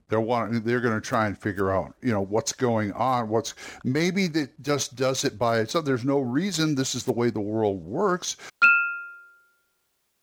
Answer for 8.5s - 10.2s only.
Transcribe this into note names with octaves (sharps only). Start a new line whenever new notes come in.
F6 D#7 E7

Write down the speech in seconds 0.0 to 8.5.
They're want, they're going to try and figure out, you know, what's going on. What's maybe that just does it by itself. There's no reason this is the way the world works,